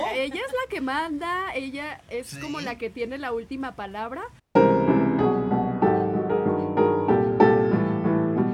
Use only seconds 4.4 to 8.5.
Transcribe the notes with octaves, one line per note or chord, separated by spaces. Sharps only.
C#2 C3 E3 G3 A#4 C5
C#2 C3 E3 G3
C2 B2 F#3 G#4
C2 B2 F#3
G#2 D#3 F#3 G4 A4
G#2 D#3 F#3
G#4 A#4
G2 D#3 F#3
G2 D#3 F#3 G#4 A#4
C2 A#2 G3 G4 A4
C2 A#2 G3 G4 A4
A2 E3 G3
A2 E3 G3
B2 G3